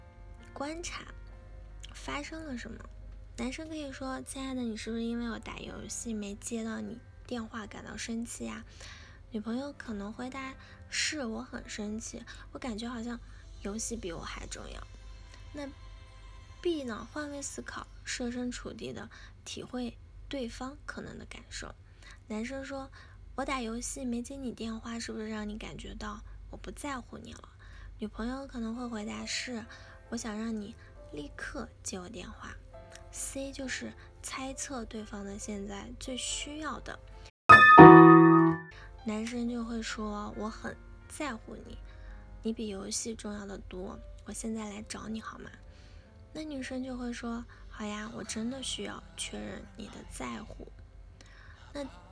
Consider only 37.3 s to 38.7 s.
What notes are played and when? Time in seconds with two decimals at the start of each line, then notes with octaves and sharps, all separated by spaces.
37.49 D#6 A6
37.78 E3 F#4 A#5